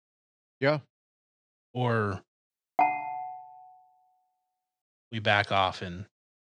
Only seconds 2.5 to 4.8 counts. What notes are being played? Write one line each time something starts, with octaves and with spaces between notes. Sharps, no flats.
F#5 A5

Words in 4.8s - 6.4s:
we back off and